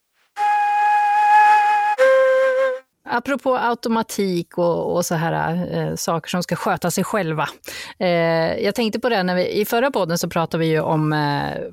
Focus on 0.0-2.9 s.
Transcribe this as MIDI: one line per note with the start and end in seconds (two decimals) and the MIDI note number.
0.38 1.93 80
1.98 2.72 72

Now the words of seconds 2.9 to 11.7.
Apropå automatik och, och så här eh, saker som ska sköta sig själva. Eh, jag tänkte på det, när vi, i förra podden så pratade vi ju om eh,